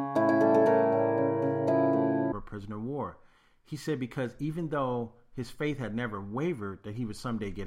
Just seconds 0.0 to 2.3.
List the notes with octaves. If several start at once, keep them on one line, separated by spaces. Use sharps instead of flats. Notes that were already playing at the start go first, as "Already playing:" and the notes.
Already playing: C#3 C#5
A2 E4
E4
G3 A4
A4
A2 A#4
A2
C#3
C#3
F3 E4
A3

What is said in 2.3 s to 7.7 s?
a prisoner of war? He said, Because even though his faith had never wavered that he would someday get